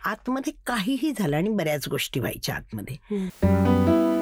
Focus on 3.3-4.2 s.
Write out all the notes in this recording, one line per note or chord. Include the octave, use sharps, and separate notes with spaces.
F#2 G3
B3
E4